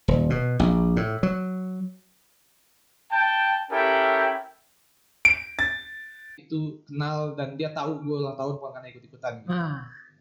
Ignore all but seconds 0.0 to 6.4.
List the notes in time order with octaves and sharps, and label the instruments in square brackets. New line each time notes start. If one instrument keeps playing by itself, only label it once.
[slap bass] D#1
B2
A#1
A2
F#3
[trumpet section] G5 A5
C#4 E4 G4 A4 A#4 G5
[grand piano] D7
A6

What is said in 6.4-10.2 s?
itu kenal dan dia tahu gue ulang tahun bukan karena ikut-ikutan. gitu. Nah,